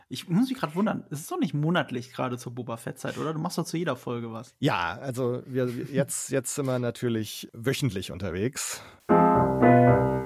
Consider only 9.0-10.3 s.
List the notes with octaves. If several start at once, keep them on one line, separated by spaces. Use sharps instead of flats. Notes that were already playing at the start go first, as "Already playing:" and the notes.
F3 G#3 C4
C2
B2 B3 F4 B4
C2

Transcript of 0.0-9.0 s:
Ich muss mich gerade wundern, es ist doch nicht monatlich gerade zur Boba Fett Zeit, oder? Du machst doch zu jeder Folge was. Ja, also wir jetzt jetzt sind wir natürlich wöchentlich unterwegs,